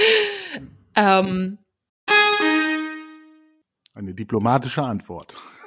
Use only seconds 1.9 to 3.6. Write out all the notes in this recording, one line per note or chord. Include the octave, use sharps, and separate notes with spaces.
G#4
D#4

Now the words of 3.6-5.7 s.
Eine diplomatische Antwort.